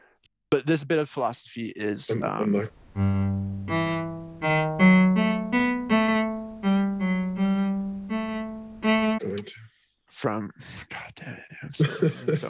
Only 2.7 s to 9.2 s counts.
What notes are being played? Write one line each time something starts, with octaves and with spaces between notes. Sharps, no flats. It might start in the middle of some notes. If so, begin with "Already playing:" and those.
G2
E3
D#3
F#3
A3
B3
A3
G3
F#3
G3
A3
A3